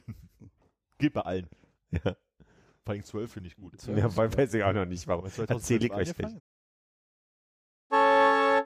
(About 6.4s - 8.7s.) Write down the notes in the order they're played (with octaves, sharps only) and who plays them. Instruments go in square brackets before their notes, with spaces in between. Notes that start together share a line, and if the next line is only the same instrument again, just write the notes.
[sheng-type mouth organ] C#4 A4 C#5 A5 C#6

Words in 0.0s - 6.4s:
Geht bei allen. Ja. Vor allem 12 finde ich gut. Ja, weil weiß ich auch noch nicht, warum. Aber 2012 Erzähl ich euch nicht.